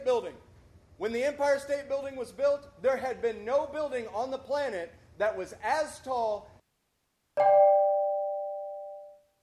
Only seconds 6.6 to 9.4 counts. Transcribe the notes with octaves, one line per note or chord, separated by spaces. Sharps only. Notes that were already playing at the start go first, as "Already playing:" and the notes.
D5 G5